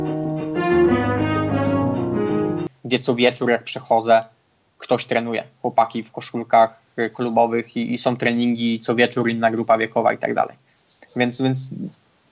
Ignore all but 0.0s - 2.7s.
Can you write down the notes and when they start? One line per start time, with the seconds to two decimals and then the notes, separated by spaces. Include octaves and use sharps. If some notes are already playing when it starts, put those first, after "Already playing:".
Already playing: D#3 F#4
0.08 D#4
0.25 D#3
0.40 D#3
0.56 F3 F4
0.71 D#2
0.87 G#1 B3
1.04 G#1
1.19 D#3 D#4
1.35 G#3
1.51 G#1 C#4
1.67 F#2
1.82 B2
1.98 F4
2.13 G#2 G#3
2.29 D#3
2.45 F3